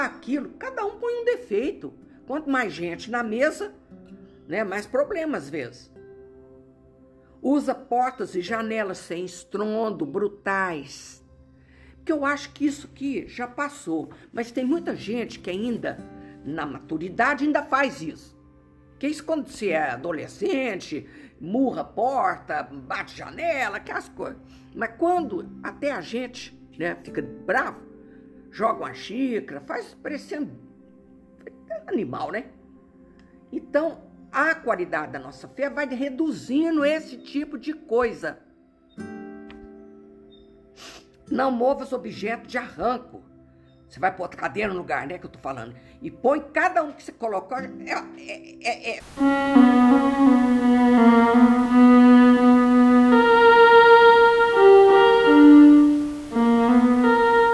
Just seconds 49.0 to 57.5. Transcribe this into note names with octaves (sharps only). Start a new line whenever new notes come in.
C#4
B3
C#4
B3
B3
A#3
B3
B3
B3
A#4
G4
A#4
D4
A#3
B3
A#4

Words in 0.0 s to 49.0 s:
aquilo. Cada um põe um defeito. Quanto mais gente na mesa, né, mais problemas às vezes. Usa portas e janelas sem estrondo, brutais. Porque eu acho que isso aqui já passou, mas tem muita gente que ainda, na maturidade, ainda faz isso. Que isso quando você é adolescente, murra porta, bate janela, aquelas coisas. Mas quando até a gente né, fica bravo, joga uma xícara, faz parecendo animal, né? Então, a qualidade da nossa fé vai reduzindo esse tipo de coisa. Não mova os objetos de arranco. Você vai pôr a cadeira no lugar, né, que eu tô falando. E põe cada um que você colocou, é, é,